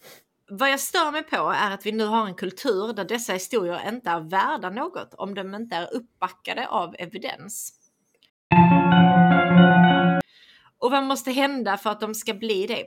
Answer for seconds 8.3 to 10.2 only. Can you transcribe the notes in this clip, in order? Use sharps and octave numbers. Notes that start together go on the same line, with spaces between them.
F3 A5
C#4
F3 F#5
F3
C#4 F5
F3
F#5
F3
F#5
C#4